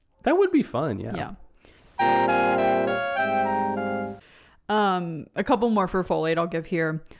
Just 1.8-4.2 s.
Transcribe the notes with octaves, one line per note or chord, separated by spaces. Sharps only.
A#2 G3 C4 G5 A#5
F5 G#5
E5 G5
C#5 F5
G#2 G3 C4 E5 G5
G5 A#5
F5 G#5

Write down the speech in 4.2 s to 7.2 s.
Um, a couple more for folate I'll give here.